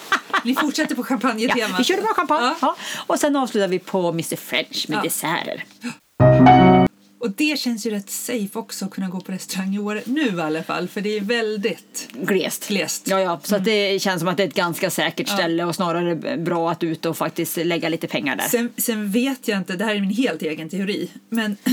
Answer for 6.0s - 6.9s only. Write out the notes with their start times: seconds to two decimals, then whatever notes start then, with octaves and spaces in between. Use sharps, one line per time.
6.20 C2 D#5
6.39 C3
6.46 F#5
6.59 F#3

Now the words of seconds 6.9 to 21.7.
Och det känns ju rätt safe också att kunna gå på restaurang i år nu i alla fall. För det är väldigt Glest. glest. Ja, ja, så att det känns som att det är ett ganska säkert ställe och snarare bra att ut och faktiskt lägga lite pengar där. Sen, sen vet jag inte, det här är min helt egen teori, men